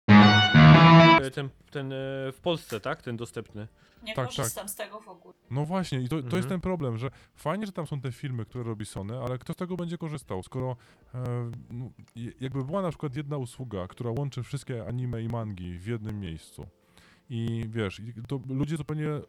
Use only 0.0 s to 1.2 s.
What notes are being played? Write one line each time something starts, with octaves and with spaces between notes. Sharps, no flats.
G#2
F#5
D#2
E3
E4